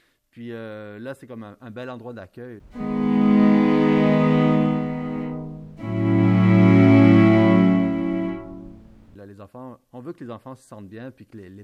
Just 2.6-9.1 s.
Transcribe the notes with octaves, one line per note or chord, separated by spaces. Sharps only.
D#3 G#3 B3
A2 F#3 C#4 E4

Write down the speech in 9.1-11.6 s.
Là, les enfants, on veut que les enfants se sentent bien, puis que les, les